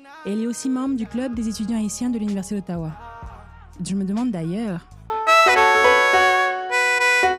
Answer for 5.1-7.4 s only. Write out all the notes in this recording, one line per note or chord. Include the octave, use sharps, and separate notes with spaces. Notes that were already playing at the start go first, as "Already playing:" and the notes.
Already playing: A4
E5
F#4 B4
A4 C#5
A4
B4
F#4
B4
B4
F#4